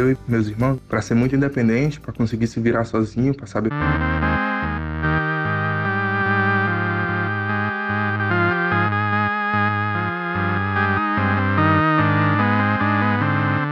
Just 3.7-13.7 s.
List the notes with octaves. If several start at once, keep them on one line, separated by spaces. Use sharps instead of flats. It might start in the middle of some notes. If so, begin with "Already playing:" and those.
Already playing: D3
D#2 C4
C4
G#3 C4
D#2
D#3 G4
G#2
G3
G#2
F3
G#2
G#3
G#2
G4
F3 F4
G4
G#2 G#4
G#4
G#3
G#2
F3
G2
G#3 G4
D#4
G2 C4
C4
D#3 D#4
G#2 D4
G#3 B3
C4
G#2 D4
B3
D3 C4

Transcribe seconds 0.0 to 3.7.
eu e meus irmãos para ser muito independente, para conseguir se virar sozinho, para saber